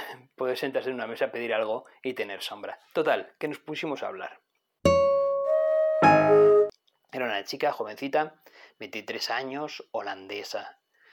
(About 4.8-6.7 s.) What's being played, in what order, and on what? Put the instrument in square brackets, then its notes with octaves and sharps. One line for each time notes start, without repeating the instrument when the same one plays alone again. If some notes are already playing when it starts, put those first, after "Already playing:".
[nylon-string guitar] C#5
[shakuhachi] D#5
[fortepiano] G#1 G#5
[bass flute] G#4